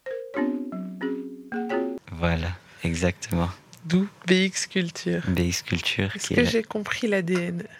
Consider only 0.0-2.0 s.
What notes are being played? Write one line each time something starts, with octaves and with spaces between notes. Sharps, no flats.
A#4 C5
B3 C4 D4 F4 G4 C#5
F#3
C4 C#4 F#4 G#4
A#3 G#4 F#5
C4 F4 F#4 G#4 C#5 G5